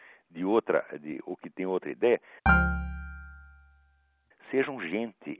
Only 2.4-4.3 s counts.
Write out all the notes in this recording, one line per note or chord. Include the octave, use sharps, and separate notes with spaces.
C#2 F3 G5 C6 F6